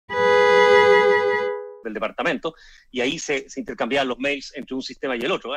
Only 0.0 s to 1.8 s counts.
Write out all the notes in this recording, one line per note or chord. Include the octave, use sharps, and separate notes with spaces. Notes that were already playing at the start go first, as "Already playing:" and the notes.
G#4 B4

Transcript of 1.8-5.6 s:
del departamento, y ahí se, se intercambiaban los mails entre un sistema y el otro.